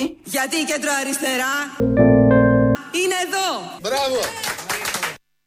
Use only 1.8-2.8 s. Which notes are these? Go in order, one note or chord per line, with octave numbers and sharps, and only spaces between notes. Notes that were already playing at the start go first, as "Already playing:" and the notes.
Already playing: A#1 A#2 A3 C4 A#4 C5
A#1 A#2 A3 C4 D5
C5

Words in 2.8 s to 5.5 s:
είναι εδώ. Μπράβο.